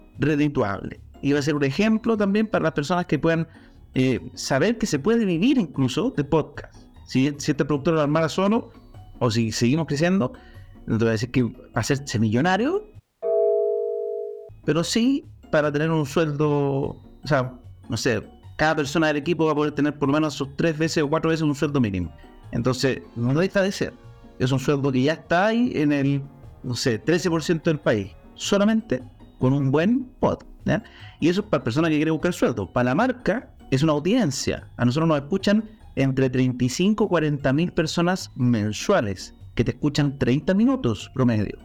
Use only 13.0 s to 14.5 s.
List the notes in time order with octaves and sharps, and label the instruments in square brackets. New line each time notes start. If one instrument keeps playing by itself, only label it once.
[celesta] G#4 A#4 E5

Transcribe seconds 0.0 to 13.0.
redituable. Iba a ser un ejemplo también para las personas que puedan eh, saber que se puede vivir incluso de podcast. Si, este productor lo armara solo, o si seguimos creciendo, no te voy a decir que ser millonario,